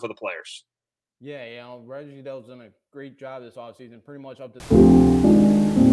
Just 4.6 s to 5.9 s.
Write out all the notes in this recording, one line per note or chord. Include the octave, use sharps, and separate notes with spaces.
D2 C3 F3 C4 G4
D#3 G#3 D4 F4
A#2 G3 C4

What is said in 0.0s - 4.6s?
for the players. Yeah, you know, Roger Goodell's done a great job this offseason, pretty much up to